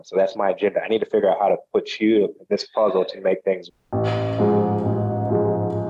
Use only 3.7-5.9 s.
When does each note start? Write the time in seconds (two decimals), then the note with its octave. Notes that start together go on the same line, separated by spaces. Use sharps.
3.93 A1
4.38 G#2 F3 G#3
4.84 A1
5.30 G#2 F3 G#3